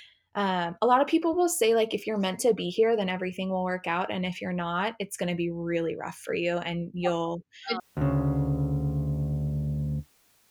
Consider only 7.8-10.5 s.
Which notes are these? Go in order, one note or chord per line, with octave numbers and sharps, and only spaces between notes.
D2 C#3